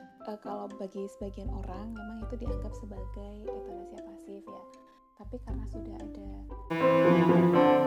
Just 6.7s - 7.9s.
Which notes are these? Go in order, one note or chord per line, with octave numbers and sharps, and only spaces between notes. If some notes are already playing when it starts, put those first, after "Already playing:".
Already playing: E3
C4
F3
F3
D3 C4